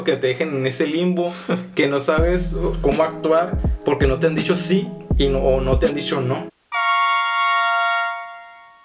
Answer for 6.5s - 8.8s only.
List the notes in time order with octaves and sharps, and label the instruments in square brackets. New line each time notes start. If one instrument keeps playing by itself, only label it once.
[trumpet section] F5 A#5 C#6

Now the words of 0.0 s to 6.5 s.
Que te dejen en ese limbo, que no sabes cómo actuar porque no te han dicho sí y no, o no te han dicho no.